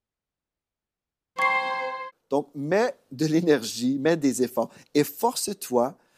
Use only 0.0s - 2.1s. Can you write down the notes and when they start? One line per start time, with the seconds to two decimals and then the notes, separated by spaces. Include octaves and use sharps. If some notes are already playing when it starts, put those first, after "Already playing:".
1.39 C5 G5 A#5 C6 C#6 G#6 C7